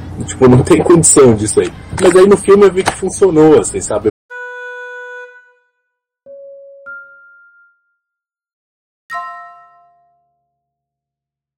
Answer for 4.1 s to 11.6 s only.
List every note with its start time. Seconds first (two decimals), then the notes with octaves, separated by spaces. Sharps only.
4.31 B4
6.26 C#5
6.86 F6
9.10 F5 C6 E6 A#6